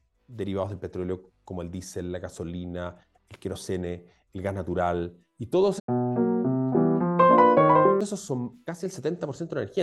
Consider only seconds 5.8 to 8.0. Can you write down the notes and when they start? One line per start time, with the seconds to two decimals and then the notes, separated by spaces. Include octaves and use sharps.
5.88 B2
6.16 F#3 A#3
6.44 C3
6.72 E3 G3 B3
7.00 F3
7.19 C5 C6
7.28 A#3 D4 F4
7.38 B4 B5
7.57 D#3 C#5 C#6
7.69 B5
7.75 C5 C6
7.85 G3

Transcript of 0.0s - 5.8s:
derivados del petróleo, como el diésel, la gasolina, el querosene, el gas natural, y todos